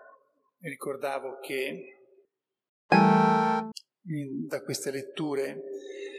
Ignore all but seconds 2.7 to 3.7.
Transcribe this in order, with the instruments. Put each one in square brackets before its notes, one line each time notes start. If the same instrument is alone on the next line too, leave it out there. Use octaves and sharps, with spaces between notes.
[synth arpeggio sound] E3 G3 [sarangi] A3 [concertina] A4 A#4 G5 [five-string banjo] G#5